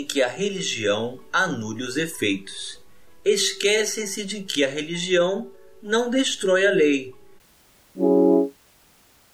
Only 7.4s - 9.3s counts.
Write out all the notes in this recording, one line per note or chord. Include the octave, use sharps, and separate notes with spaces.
F#3 C#4 E4 G#4